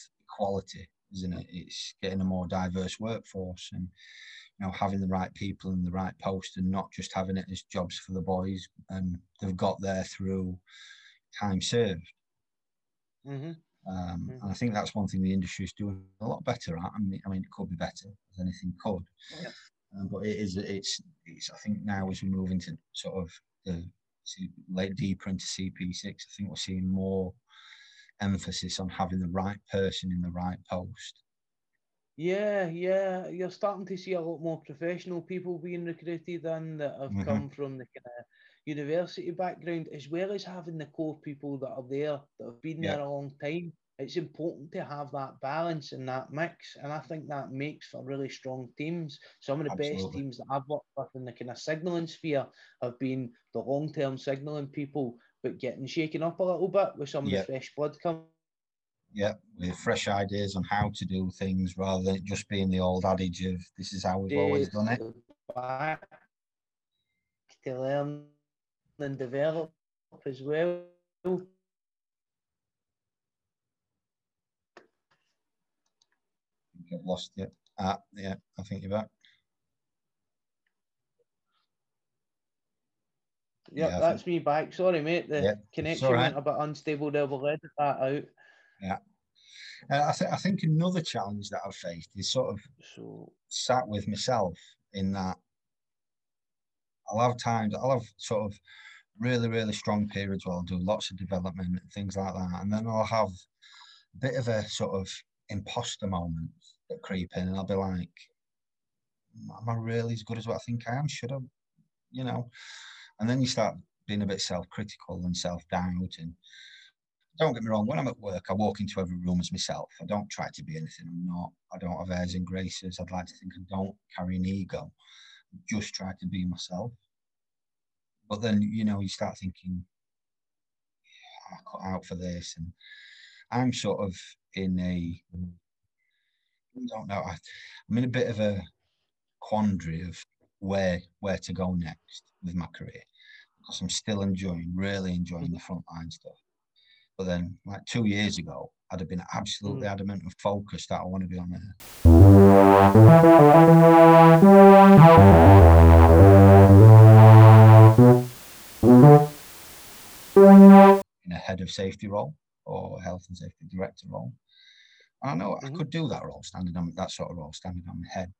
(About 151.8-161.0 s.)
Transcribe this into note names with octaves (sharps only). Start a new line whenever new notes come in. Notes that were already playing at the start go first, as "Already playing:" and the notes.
E2
G2
A2
E3
E3
D3
E3
E3
G3
D3
E3
G2
E2
G2
E2
E2
G2
G2
A2
B2
A2
B2
D3
G3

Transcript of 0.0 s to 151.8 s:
equality, isn't it? It's getting a more diverse workforce and you know having the right people in the right post and not just having it as jobs for the boys and they've got there through time served. Mm-hmm. Um, mm-hmm. And I think that's one thing the industry is doing a lot better at. I mean, I mean, it could be better as anything could, yeah. um, but it is. It's. It's. I think now as we move into sort of the late deeper into CP6, I think we're seeing more emphasis on having the right person in the right post. Yeah, yeah, you're starting to see a lot more professional people being recruited and that have mm-hmm. come from the kind of university background, as well as having the core people that are there that have been yeah. there a long time. It's important to have that balance and that mix, and I think that makes for really strong teams. Some of the Absolutely. best teams that I've worked with in the kind of signalling sphere have been the long-term signalling people, but getting shaken up a little bit with some yeah. of the fresh blood coming. Yeah, with fresh ideas on how to do things rather than just being the old adage of this is how we've always done it. Back to learn and develop as well. I've lost you. Ah, yeah, I think you're back. Yep, yeah, that's me back. Sorry, mate. The connection right. went a bit unstable there. We'll edit that out. Yeah. Uh, I, th- I think another challenge that I've faced is sort of so sat with myself in that I'll have times, I'll have sort of really, really strong periods where I'll do lots of development and things like that. And then I'll have a bit of a sort of imposter moment that creep in and I'll be like, am I really as good as what I think I am? Should I, you know? And then you start being a bit self-critical and self-doubt. And don't get me wrong, when I'm at work, I walk into every room as myself. I don't try to be anything I'm not. I don't have airs and graces. I'd like to think I don't carry an ego. Just try to be myself. But then, you know, you start thinking, yeah, I'm cut out for this. And I'm sort of in a, I don't know, I, I'm in a bit of a quandary of where where to go next with my career because I'm still enjoying, really enjoying the frontline stuff. But then, like two years ago, I'd have been absolutely mm. adamant and focused that I want to be on a